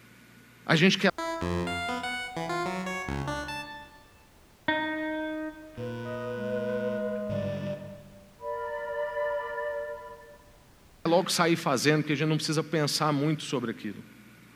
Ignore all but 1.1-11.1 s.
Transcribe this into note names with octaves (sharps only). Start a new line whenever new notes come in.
E4
F2
F5
B3
F#5
E3
F4
F#3
C#5
C#2
D4
A5
D#4
A#2 B4
D#5
G#3
G#2 D3 G3 D5
A#4 D5 B5